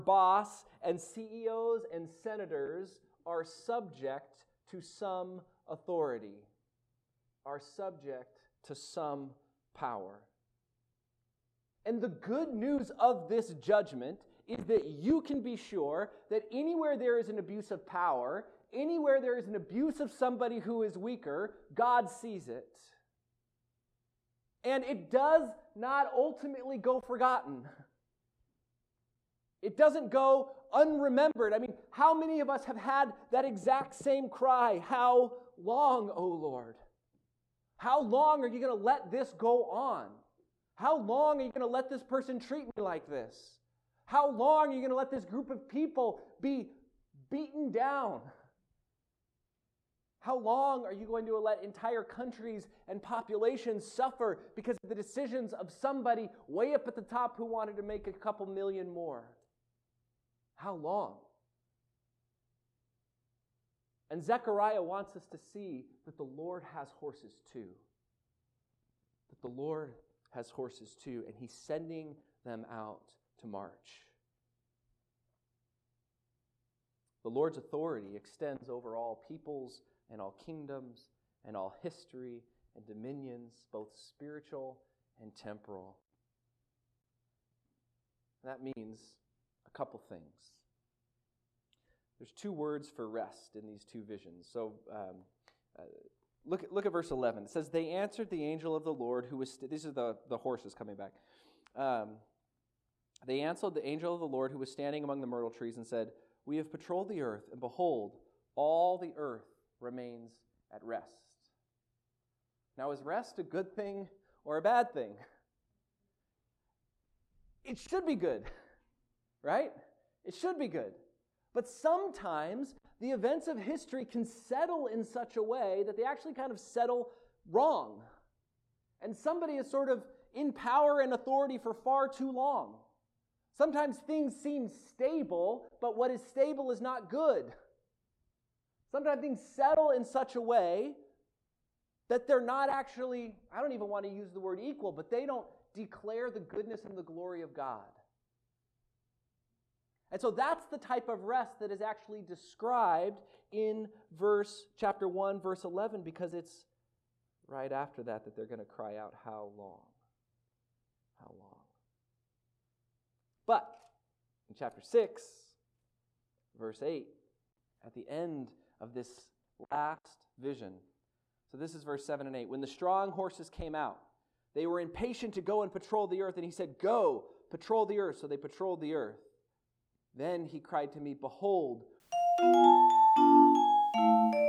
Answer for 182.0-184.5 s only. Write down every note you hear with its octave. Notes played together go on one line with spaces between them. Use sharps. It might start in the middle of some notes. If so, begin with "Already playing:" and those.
F5
B3 F4 F5
G#5
A5
A5
B3 D4 F4 A5
G#5
A3 E4 F5
D5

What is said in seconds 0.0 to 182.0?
boss and CEOs and senators are subject to some authority, are subject to some power. And the good news of this judgment is that you can be sure that anywhere there is an abuse of power, anywhere there is an abuse of somebody who is weaker, God sees it. And it does not ultimately go forgotten. It doesn't go unremembered. I mean, how many of us have had that exact same cry? How long, O oh Lord? How long are you going to let this go on? How long are you going to let this person treat me like this? How long are you going to let this group of people be beaten down? How long are you going to let entire countries and populations suffer because of the decisions of somebody way up at the top who wanted to make a couple million more? How long? And Zechariah wants us to see that the Lord has horses too. That the Lord has horses too, and he's sending them out to march. The Lord's authority extends over all peoples and all kingdoms and all history and dominions, both spiritual and temporal. That means a couple things. There's two words for rest in these two visions. So um, uh, look, look at verse 11. It says, They answered the angel of the Lord who was, st- these are the, the horses coming back. Um, they answered the angel of the Lord who was standing among the myrtle trees and said, We have patrolled the earth, and behold, all the earth remains at rest. Now, is rest a good thing or a bad thing? It should be good, right? It should be good. But sometimes the events of history can settle in such a way that they actually kind of settle wrong. And somebody is sort of in power and authority for far too long. Sometimes things seem stable, but what is stable is not good. Sometimes things settle in such a way that they're not actually, I don't even want to use the word equal, but they don't declare the goodness and the glory of God. And so that's the type of rest that is actually described in verse chapter 1 verse 11 because it's right after that that they're going to cry out how long? How long? But in chapter 6 verse 8 at the end of this last vision. So this is verse 7 and 8. When the strong horses came out, they were impatient to go and patrol the earth and he said, "Go, patrol the earth." So they patrolled the earth. Then he cried to me, Behold,